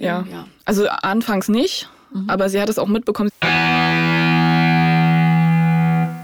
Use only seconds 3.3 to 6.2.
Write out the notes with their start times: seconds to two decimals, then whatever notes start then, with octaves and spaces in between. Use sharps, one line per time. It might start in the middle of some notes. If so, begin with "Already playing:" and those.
3.43 E3 B3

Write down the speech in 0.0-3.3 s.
ging? Ja. ja. Also anfangs nicht, mhm. aber sie hat es auch mitbekommen.